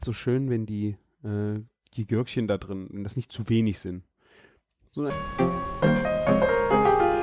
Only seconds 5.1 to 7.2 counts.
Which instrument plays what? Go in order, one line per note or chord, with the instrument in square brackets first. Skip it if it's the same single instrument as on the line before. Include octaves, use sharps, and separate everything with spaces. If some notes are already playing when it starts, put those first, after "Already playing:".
Already playing: [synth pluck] D#3 G3 [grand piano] C#5
[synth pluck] C3 F3 C4 G4
[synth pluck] D#3 G3 A#3 [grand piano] C5
[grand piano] D#5
[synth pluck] C3 F3 G#3 C4 [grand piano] C#5
[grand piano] C5
A#4
[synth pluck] C#3 G#3 C4 [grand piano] G#4
[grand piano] G4
F4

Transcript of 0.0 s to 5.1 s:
so schön, wenn die, äh, die Gürkchen da drin, wenn das nicht zu wenig sind. Sondern